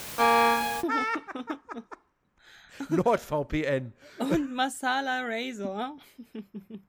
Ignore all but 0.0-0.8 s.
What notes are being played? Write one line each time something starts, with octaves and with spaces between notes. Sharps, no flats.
A#3 G#5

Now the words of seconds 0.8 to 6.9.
NordVPN. Und Masala Razor.